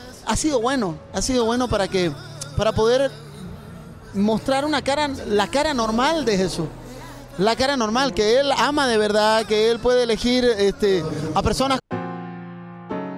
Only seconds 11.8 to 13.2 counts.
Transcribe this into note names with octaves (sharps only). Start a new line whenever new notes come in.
A#2 F3 C4 F#4 C5
C#3 F#3 A3 D#4 A4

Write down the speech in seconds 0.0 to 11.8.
ha sido bueno, ha sido bueno para que, para poder mostrar una cara, la cara normal de Jesús. La cara normal, que Él ama de verdad, que Él puede elegir este, a personas